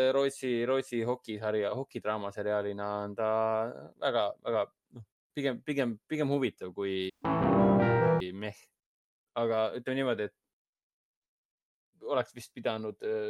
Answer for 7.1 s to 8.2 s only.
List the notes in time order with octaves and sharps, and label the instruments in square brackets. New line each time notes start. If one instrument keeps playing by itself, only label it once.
[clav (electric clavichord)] A2 E3 [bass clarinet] C#4
[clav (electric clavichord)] C2 G2 A#2
[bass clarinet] G3
[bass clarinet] A#2 [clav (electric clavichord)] G4 A#4
[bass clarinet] E3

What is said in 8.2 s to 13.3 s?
meh. aga ütleme niimoodi, et oleks vist pidanud